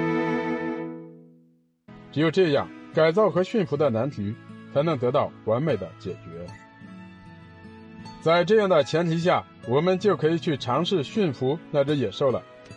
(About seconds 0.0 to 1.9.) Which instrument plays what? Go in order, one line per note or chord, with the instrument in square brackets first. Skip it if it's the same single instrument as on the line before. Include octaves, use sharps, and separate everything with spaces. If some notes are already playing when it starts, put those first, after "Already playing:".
Already playing: [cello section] E3 B3 E4 A4